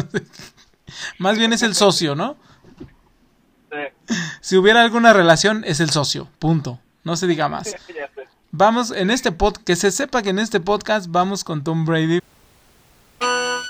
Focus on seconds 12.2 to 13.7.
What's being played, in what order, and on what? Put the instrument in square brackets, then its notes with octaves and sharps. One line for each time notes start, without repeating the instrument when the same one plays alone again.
[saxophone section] E3 B3 [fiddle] F#6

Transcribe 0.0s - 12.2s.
sé. Más bien es el socio, ¿no? Sí. Si hubiera alguna relación, es el socio, punto. No se diga más. Vamos, en este pod, que se sepa que en este podcast vamos con Tom Brady